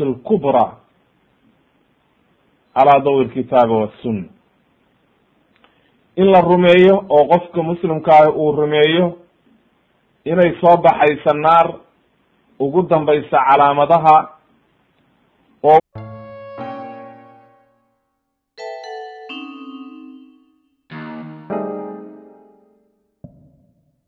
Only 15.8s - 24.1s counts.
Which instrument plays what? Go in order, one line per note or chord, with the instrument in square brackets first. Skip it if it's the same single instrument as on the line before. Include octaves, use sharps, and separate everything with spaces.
[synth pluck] A2 F5 [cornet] C#5
[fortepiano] A#2 C#4 G5
[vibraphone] A4 B4 E5 G5 A5
A4 F#5
C4 C#4 D#4
[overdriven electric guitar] D#2
[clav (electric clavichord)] G3 A3 C4 D#4 G#4